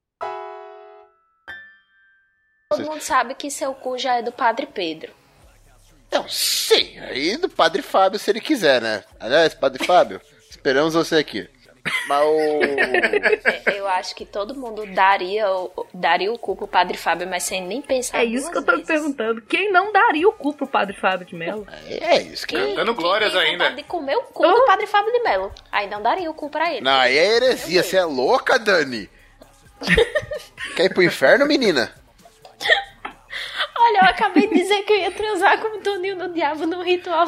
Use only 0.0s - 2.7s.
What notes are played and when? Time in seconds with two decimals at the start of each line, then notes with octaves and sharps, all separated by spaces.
0.21 F#4 G#4 E5 G#5 B5 E6
1.48 G6 A6